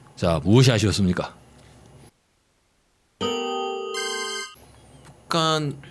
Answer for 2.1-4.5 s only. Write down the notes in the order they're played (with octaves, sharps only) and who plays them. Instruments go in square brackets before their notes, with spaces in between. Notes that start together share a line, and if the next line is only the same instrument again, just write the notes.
[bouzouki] A3 G4 A4 [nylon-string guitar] B3 A#4 [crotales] D#6 F#7 G7
[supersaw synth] C6 G6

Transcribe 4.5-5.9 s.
북한에서